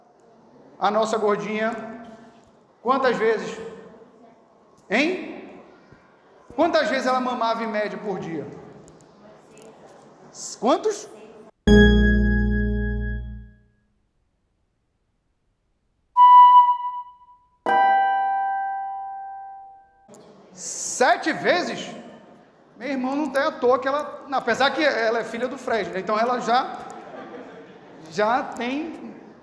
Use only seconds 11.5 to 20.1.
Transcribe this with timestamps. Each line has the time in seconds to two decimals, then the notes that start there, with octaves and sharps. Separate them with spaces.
11.67 A#1 G#3 G#6
16.16 B5
17.66 G5 B5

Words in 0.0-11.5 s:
A nossa gordinha, quantas vezes? Hein? Quantas vezes ela mamava em média por dia? Quantos?